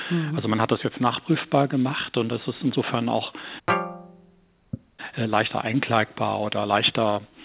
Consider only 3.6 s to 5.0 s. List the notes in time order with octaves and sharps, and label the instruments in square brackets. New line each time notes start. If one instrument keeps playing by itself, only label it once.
[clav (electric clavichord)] F3 G3 G4 C#5 F5